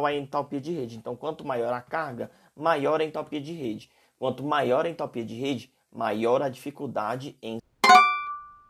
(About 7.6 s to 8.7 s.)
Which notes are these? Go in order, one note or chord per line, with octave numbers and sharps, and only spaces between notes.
C6
F#5
D6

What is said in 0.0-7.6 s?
à entalpia de rede. Então, quanto maior a carga, maior a entalpia de rede. Quanto maior a entalpia de rede, maior a dificuldade em